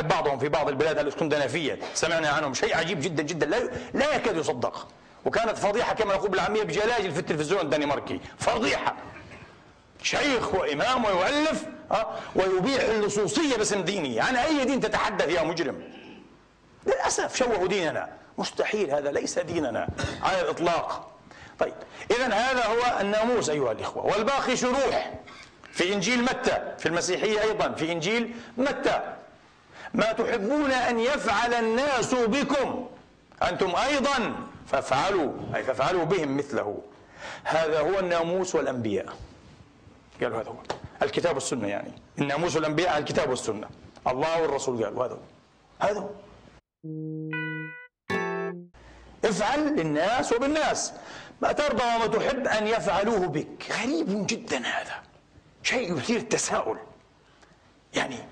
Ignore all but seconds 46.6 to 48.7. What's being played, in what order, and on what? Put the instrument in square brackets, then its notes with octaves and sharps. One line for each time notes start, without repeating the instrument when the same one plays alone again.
[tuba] D#3
[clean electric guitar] B4
[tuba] F3 [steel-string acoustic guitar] G4 A4 E5 [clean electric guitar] B4 C#5 A5